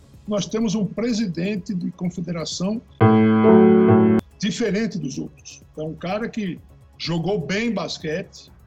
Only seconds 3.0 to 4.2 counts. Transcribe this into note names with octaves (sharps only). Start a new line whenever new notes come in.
A2
F#3 A3
A2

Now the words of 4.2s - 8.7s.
diferente dos outros. É um cara que jogou bem basquete,